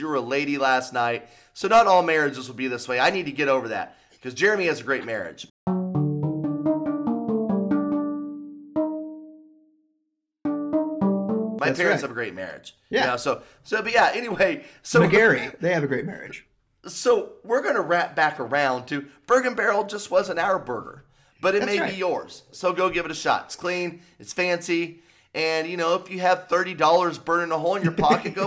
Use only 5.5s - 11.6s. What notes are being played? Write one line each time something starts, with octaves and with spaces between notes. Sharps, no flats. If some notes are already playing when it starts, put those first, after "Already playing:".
F#3
D3
D#3
D4
D#4
D4
A#3
A3
G3
D4
D4
D#4
D4
D#4
G3
A3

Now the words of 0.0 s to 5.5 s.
You were a lady last night, so not all marriages will be this way. I need to get over that because Jeremy has a great marriage.